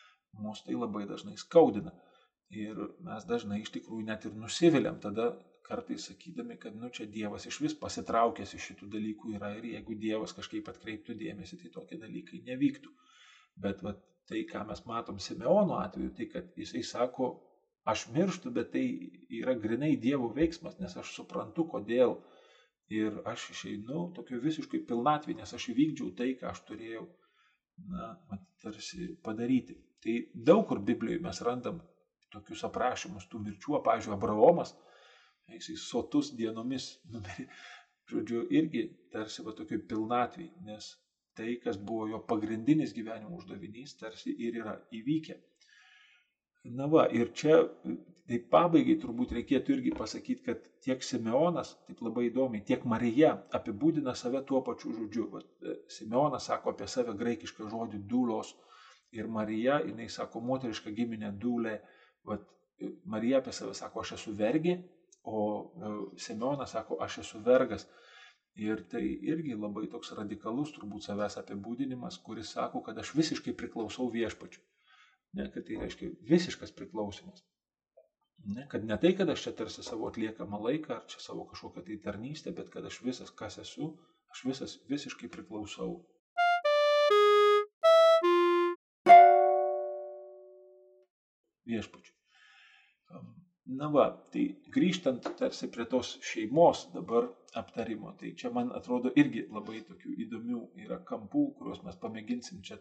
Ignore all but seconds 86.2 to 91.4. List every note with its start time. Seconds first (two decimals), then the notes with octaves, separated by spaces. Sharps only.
86.38 F5
86.65 D5
87.10 G#4
87.84 E5
88.23 F4
89.06 F#4 D5 F5 F#5